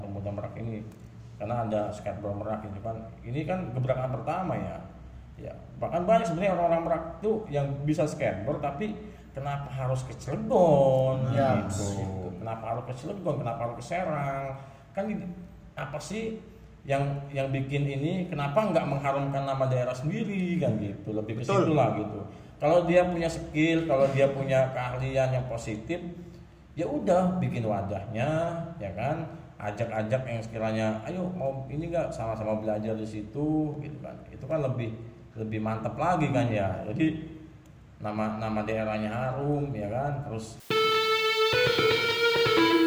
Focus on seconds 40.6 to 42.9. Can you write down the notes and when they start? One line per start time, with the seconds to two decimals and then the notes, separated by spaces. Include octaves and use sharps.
40.71 A4
41.54 B4
41.67 A#4
41.79 A4
41.91 A#4
42.36 A#4
42.47 A4
42.57 E4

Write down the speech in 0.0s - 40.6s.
pemuda merak ini. Karena ada skateboard merak ini kan. Ini kan gebrakan pertama ya. Ya bahkan banyak sebenarnya orang-orang merak tuh yang bisa skateboard tapi kenapa harus ke Cilegon? Ya, gitu. Kenapa harus ke Cilegon? Kenapa harus ke Serang? Kan apa sih yang yang bikin ini kenapa nggak mengharumkan nama daerah sendiri? Kan gitu. Lebih ke situ lah gitu. Kalau dia punya skill kalau dia punya keahlian yang positif ya udah bikin wadahnya ya kan? Ajak-ajak yang sekiranya ayo mau ini nggak? Sama-sama belajar di situ gitu kan. Itu kan lebih lebih mantap lagi kan ya. Jadi nama nama daerahnya harum ya kan terus